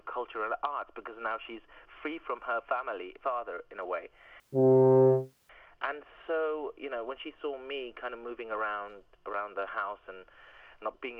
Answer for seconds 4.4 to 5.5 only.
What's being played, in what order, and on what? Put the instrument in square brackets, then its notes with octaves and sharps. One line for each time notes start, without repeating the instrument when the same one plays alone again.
[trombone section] C3